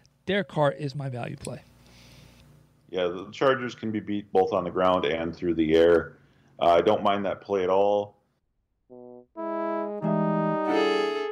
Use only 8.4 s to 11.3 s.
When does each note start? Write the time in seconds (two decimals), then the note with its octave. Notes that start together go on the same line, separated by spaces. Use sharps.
8.90 B2
9.38 G#3 E4
10.02 E3 G3 G#3 D#4 E5
10.68 D4 E4 G#4 A4 F#5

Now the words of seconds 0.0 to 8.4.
Derek Carr is my value play. Yeah, the Chargers can be beat both on the ground and through the air. Uh, I don't mind that play at all.